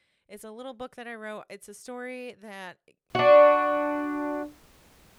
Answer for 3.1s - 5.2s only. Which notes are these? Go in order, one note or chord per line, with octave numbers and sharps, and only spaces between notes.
D4 F#4